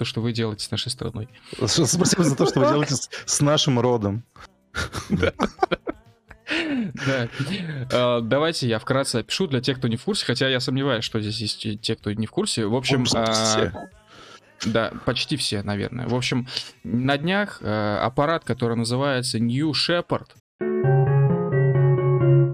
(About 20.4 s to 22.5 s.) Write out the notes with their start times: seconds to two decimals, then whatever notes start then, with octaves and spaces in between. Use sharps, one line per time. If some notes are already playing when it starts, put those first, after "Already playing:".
20.61 A3 F#4
20.84 C#3 G4
21.07 C#3 G#4
21.30 F3 G#4
21.52 C#3 G4
21.75 C#3 F#4
21.97 C#3 F#4
22.20 C#3 F4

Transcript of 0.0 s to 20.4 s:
что вы делаете с нашей страной. Спасибо за то, что вы делаете с- с нашим родом. Да. Э, Давайте я вкратце опишу для тех, кто не в курсе, хотя я сомневаюсь, что здесь есть те, кто не в курсе. В общем, а, Да, почти все, наверное. В общем, на днях э, аппарат, который называется New Shepard,